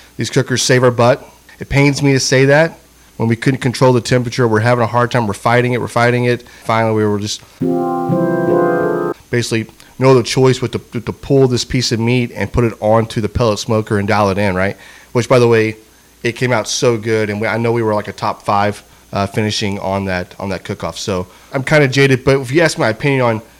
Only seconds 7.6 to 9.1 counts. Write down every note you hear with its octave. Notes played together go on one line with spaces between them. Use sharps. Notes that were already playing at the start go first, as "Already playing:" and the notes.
E3 C4 F4 G4
C#3 E3 F3 G3 E4 C5
D4 F4 G4 G#4 B4 C5
G#4 A4